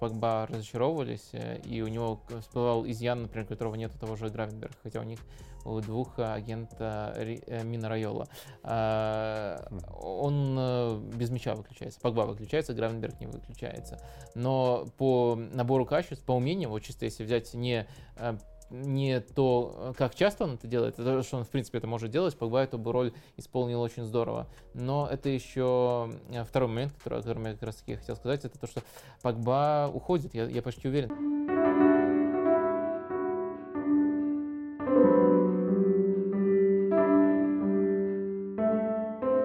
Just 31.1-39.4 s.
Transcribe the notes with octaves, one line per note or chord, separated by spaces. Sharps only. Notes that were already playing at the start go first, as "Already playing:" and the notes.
Already playing: D4
F#4
E4
D4
E4
F#4
F#4
E4
F#4
D4
D4
C4
B3
F#3
G3
G3
E4
D4
G3
A3
C4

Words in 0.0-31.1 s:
Погба разочаровывались, э, и у него всплывал изъян, например, которого нет у того же Гравенберга, хотя у них у двух э, агента Мина Райола. А, Он без мяча выключается. Погба выключается, Гравенберг не выключается. Но по набору качеств, по умениям, вот чисто если взять не не то, как часто он это делает, это что он, в принципе, это может делать, Погба эту бы роль исполнил очень здорово. Но это еще э, второй момент, который, о котором я как раз таки хотел сказать, это то, что Погба уходит. Я, я почти уверен